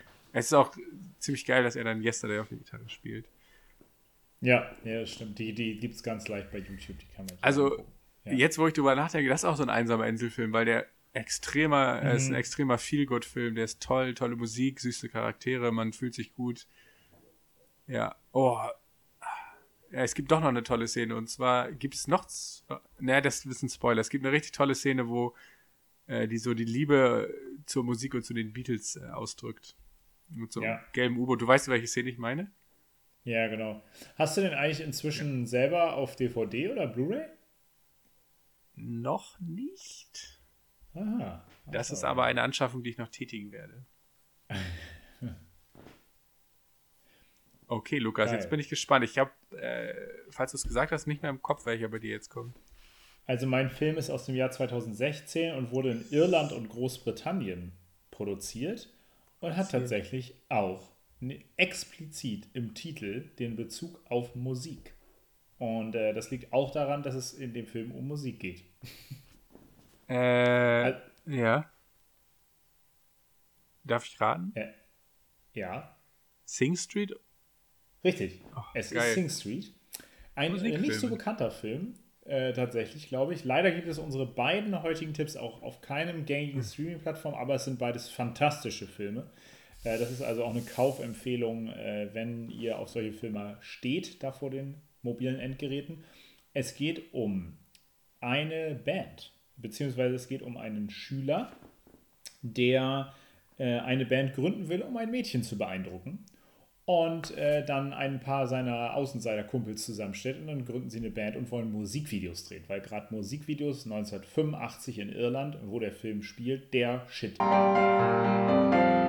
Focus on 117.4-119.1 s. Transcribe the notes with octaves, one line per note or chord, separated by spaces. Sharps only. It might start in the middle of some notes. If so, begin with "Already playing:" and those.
Already playing: A#1 G3 F5 G5 A#5 C6
G3 D5 G5
G3 F5
A#2
G3
F2 D5
F3 F5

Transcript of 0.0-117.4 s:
es ist auch ziemlich geil, dass er dann Yesterday auf der Gitarre spielt. Ja, ja, das stimmt. Die, die gibt es ganz leicht bei YouTube, die kann man Also. Ja. Jetzt, wo ich drüber nachdenke, das ist auch so ein einsamer Inselfilm, weil der extremer, er ist ein Mhm. extremer Feel-Good-Film, der ist toll, tolle Musik, süße Charaktere, man fühlt sich gut. Ja, oh. Ja, es gibt doch noch eine tolle Szene und zwar gibt es noch, naja, das ist ein Spoiler, es gibt eine richtig tolle Szene, wo äh, die so die Liebe zur Musik und zu den Beatles äh, ausdrückt. Mit so einem Ja. gelben U-Boot. Du weißt, welche Szene ich meine? Ja, genau. Hast du den eigentlich inzwischen selber auf DVD oder Blu-ray? Noch nicht. Aha. Das ist aber eine Anschaffung, die ich noch tätigen werde. Okay, Lukas, Geil. jetzt bin ich gespannt. Ich habe, äh, falls du es gesagt hast, nicht mehr im Kopf, welcher bei dir jetzt kommt. Also mein Film ist aus dem Jahr 2016 und wurde in Irland und Großbritannien produziert und hat tatsächlich auch ne- explizit im Titel den Bezug auf Musik. Und äh, das liegt auch daran, dass es in dem Film um Musik geht. Äh, ja. Darf ich raten? Äh, ja, Sing Street? Richtig. Oh, es geil. ist Sing Street. Ein äh, nicht so bekannter Film, äh, tatsächlich, glaube ich. Leider gibt es unsere beiden heutigen Tipps auch auf keinem gängigen Streaming-Plattform, aber es sind beides fantastische Filme. Äh, das ist also auch eine Kaufempfehlung, äh, wenn ihr auf solche Filme steht, da vor den mobilen Endgeräten. Es geht um eine Band, beziehungsweise es geht um einen Schüler, der äh, eine Band gründen will, um ein Mädchen zu beeindrucken. Und äh, dann ein paar seiner Außenseiter-Kumpels zusammenstellt und dann gründen sie eine Band und wollen Musikvideos drehen, weil gerade Musikvideos 1985 in Irland, wo der Film spielt, der Shit